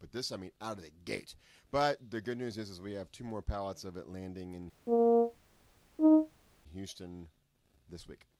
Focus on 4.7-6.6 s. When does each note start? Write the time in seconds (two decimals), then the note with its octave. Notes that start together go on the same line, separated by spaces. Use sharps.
4.88 A#3
6.00 D#4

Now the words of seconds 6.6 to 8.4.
Houston this week.